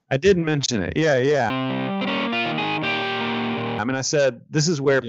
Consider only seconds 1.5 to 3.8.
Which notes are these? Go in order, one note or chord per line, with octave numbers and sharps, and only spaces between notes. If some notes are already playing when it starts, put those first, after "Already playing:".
Already playing: C3 C4
G3
C4
A#3 C#4
F4
D#3
G#4
A#2 G4
A#3
A#2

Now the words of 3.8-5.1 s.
I mean, I said this is where Yeah.